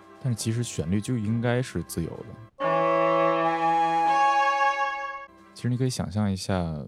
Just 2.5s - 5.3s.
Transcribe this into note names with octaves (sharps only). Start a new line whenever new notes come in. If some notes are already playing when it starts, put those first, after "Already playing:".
E3 C#5
G#5
C#5